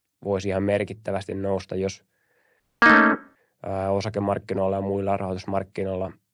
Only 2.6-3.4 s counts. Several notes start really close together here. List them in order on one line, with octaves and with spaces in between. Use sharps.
A#3 D#4 A3 C#4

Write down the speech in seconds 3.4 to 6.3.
osakemarkkinoilla ja muilla rahoitusmarkkinoilla